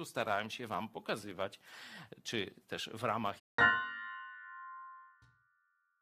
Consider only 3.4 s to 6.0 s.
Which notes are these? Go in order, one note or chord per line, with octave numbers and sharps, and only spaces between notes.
C6 F6 F#6 A6 A#6